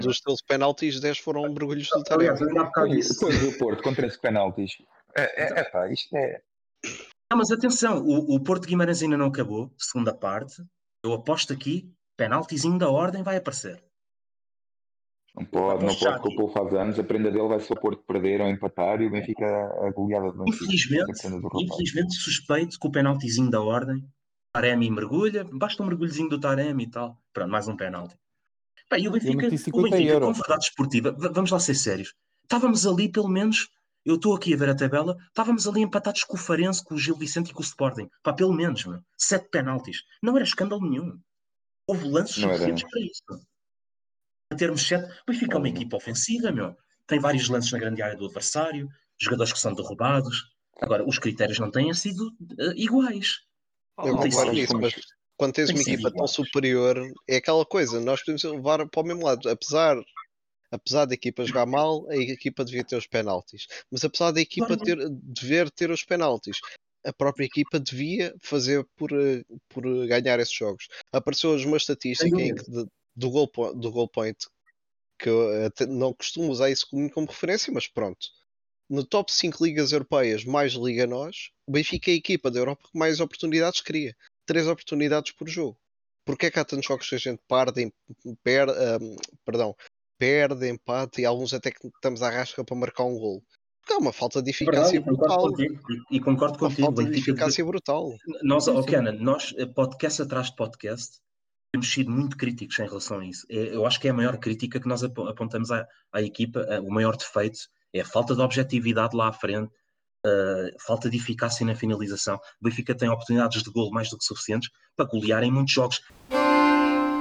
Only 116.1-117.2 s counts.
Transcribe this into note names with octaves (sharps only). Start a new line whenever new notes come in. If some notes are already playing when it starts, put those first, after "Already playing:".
C4 D4 F4 C5